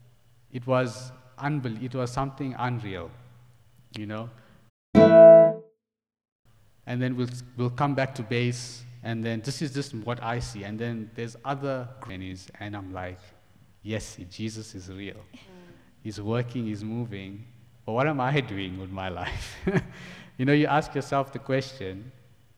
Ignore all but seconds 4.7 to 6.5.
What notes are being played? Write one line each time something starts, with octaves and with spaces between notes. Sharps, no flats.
E3 A3 E4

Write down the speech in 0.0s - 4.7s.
It was unbel- it was something unreal, you know.